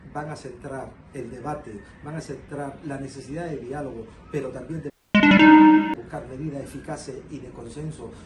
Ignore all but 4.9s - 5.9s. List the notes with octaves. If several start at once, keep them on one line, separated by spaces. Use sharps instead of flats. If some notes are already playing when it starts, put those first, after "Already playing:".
G#3
D4
G3
D#4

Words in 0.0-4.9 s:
van a centrar el debate, van a centrar la necesidad de diálogo, pero también de